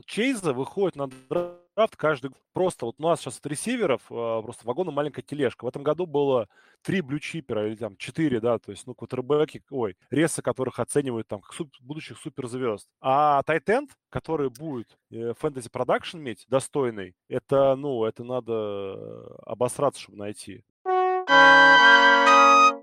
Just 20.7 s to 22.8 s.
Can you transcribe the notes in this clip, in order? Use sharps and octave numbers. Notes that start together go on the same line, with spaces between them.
F#4
D#3 C#4 B5 G6
A#3 C#4
D#6